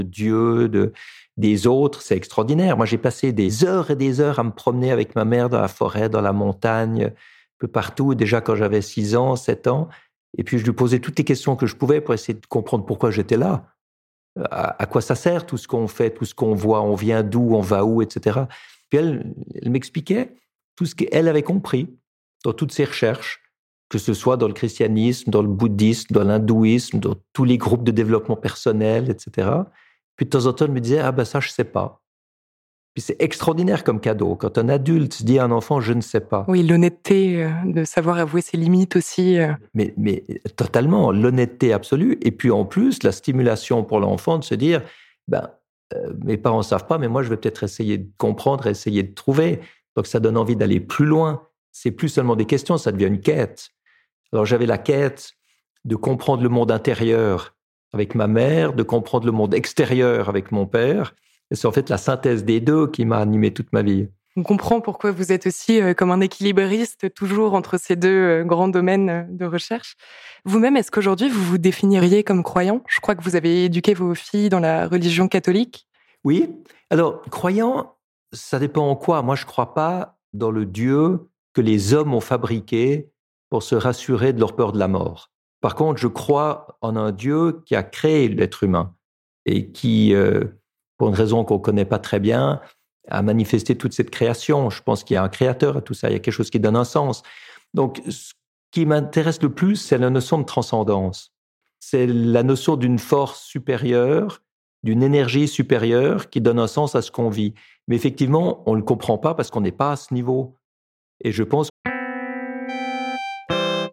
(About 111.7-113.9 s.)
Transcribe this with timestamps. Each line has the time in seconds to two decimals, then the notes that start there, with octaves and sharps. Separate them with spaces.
111.86 B3 C4
112.69 G5
113.50 E3 G3 C5